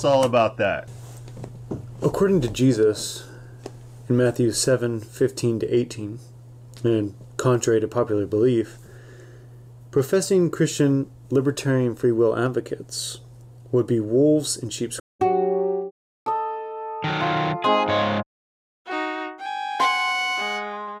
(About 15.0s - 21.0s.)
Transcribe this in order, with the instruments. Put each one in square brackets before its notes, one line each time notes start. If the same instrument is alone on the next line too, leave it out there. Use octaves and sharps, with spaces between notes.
[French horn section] F#3 G4 [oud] F#4
[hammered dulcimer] A4 D#5
[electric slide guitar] D#3 F#3
[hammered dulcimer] F4
[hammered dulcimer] G#3 C4 D#4 [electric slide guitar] G#4
[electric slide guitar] G#2 C#5
[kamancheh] D#4 F#4
G5 G#5
[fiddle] F#5 [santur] C6
[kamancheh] G#3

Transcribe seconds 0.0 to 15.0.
all about that. According to Jesus, in Matthew 7 15 to 18, and contrary to popular belief, Professing Christian libertarian free will advocates would be wolves in sheep's